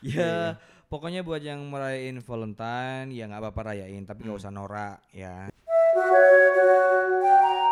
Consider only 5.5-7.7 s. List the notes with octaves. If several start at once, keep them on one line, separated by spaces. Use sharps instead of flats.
E5
F#4
C#5
F#4
G5
A#5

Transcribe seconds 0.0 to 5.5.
Ya, pokoknya buat yang merayain Valentine ya nggak apa-apa rayain, tapi nggak usah norak ya.